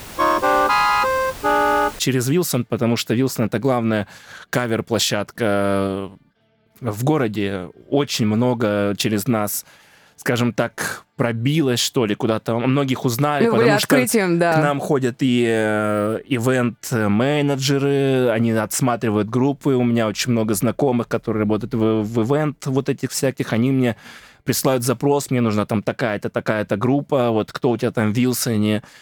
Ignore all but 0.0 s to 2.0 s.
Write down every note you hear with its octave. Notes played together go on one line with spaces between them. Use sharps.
D#4 F4 C#5 C#6
D4 G4 C5
G#5 B5 C6 D#6 F6
C5
D4 G#4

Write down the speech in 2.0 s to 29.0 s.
через Вилсон, потому что Вилсон это главная кавер-площадка в городе. Очень много через нас скажем так, пробилось, что ли, куда-то. Многих узнали, ну, потому что да. к нам ходят и э, ивент-менеджеры, они отсматривают группы. У меня очень много знакомых, которые работают в, в ивент вот этих всяких. Они мне присылают запрос, мне нужна там такая-то, такая-то группа, вот кто у тебя там в Вилсоне